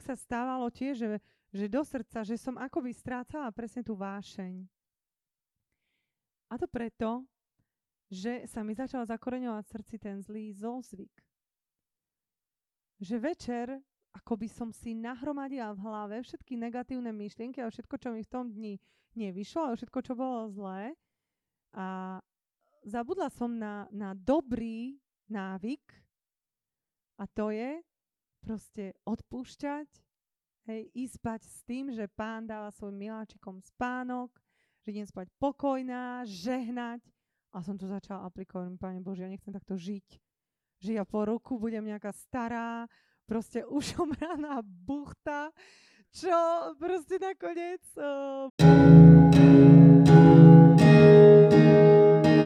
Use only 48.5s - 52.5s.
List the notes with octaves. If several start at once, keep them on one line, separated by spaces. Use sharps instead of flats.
E2 C#3 E3
E2 C#3 E3
E2 C#3 E3
D#3 A#3 D#4 G#4
D#3 A#3 D#4 G#4
D#3 A#3 D#4 G#4